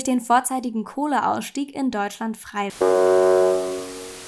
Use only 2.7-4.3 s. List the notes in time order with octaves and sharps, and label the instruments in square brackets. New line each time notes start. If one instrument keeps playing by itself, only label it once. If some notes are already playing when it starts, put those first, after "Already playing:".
[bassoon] F#2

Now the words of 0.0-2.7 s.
den vorzeitigen Kohleausstieg in Deutschland frei